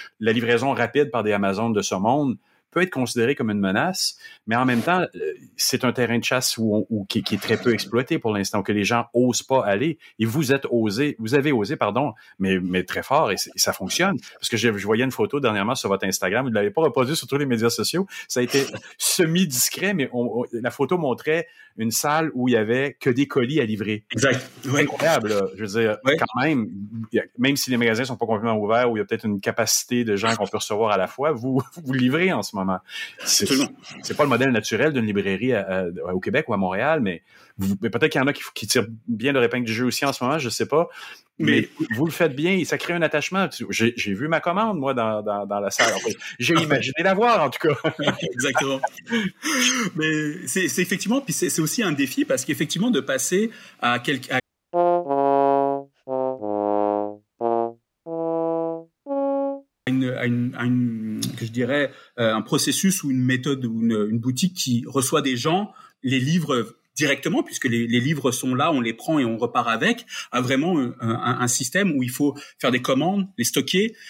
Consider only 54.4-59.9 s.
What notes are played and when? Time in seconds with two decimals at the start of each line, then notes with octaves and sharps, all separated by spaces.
54.74 F3
55.07 C#3
56.08 C3
56.41 G#2
57.41 A#2
58.07 E3
59.08 C#4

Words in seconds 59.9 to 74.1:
une, à, une, à une, que je dirais, euh, un processus ou une méthode ou une, une boutique qui reçoit des gens, les livres directement puisque les, les, livres sont là, on les prend et on repart avec, à vraiment un, un, un système où il faut faire des commandes, les stocker.